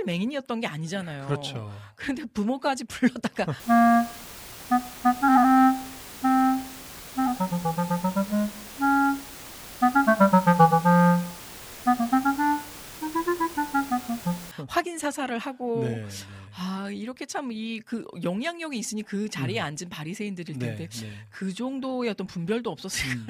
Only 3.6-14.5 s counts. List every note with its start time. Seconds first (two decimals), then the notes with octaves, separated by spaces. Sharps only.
3.69 A#3
4.71 B3
5.05 B3
5.23 C#4
5.29 C4
5.37 B3
5.44 C4
6.24 C4
7.17 C4
7.27 B3
7.40 F#3
7.52 F3
7.65 E3
7.78 F3
7.90 F3
8.04 F#3
8.16 G3
8.29 G#3
8.80 C#4
9.82 B3
9.95 C#4
10.07 A3
10.20 G3
10.33 F#3
10.46 F3
10.59 E3
10.72 E3
10.84 F3
11.87 B3
11.99 A#3
12.12 C4
12.25 C#4
12.38 D4
13.02 D#4
13.15 E4
13.27 F4
13.40 E4
13.57 D4
13.74 C#4
13.91 B3
14.09 A#3
14.26 F3